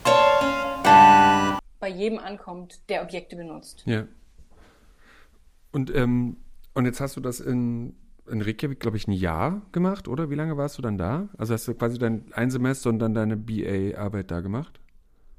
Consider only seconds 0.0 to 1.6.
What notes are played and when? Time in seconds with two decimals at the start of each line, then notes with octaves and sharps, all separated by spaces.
0.05 C#5 D5 F5 A5 C6
0.41 C#4
0.85 G2 C#3 G#3 G4 B4 F#5 A5 F#6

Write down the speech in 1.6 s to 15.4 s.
bei jedem ankommt, der Objekte benutzt. Ja. Und, ähm, und jetzt hast du das in in Reykjavik, glaube ich, ein Jahr gemacht, oder? Wie lange warst du dann da? Also hast du quasi dein ein Semester und dann deine BA-Arbeit da gemacht?